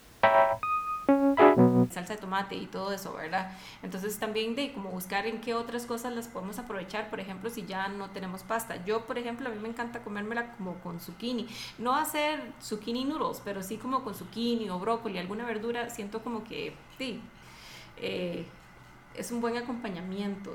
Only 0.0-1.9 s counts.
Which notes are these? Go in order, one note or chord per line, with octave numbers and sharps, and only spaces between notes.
C#5 E5 G5 A#5 B5
D#6
C#4
D4 F#4 G#4 E5 B5
B2 F#3 B3